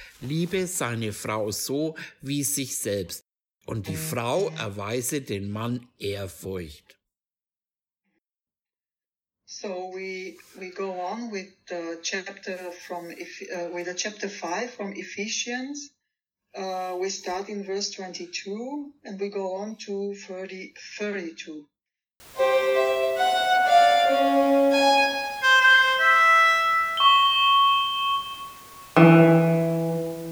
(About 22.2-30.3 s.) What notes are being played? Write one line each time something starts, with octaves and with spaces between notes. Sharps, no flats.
G4 C5
E5
F#5
D5 F5
C#4
G#5
C5
C5
E5
C#6 G7
E3